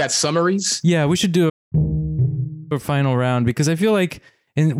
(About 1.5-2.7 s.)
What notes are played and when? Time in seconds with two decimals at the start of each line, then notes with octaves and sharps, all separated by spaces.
1.74 C#2 D#3
2.19 C3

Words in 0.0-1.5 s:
uh, got summaries. Yeah, we should do